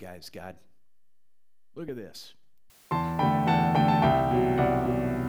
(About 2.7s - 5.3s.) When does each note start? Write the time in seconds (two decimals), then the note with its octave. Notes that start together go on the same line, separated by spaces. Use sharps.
2.91 E2 A5 C6
3.19 D3 A3 G5 B5
3.47 E2 F#5 A5
3.75 D3 A3 G5
3.88 A5
4.02 C2 E5 G5
4.31 B2 F#3
4.58 C2 D5 F#5
4.86 B2 F#3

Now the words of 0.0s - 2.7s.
guys, God. Look at this.